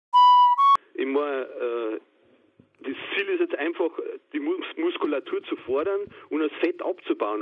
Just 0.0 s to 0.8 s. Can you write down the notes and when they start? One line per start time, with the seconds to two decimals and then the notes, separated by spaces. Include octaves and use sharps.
0.13 B5
0.57 C#6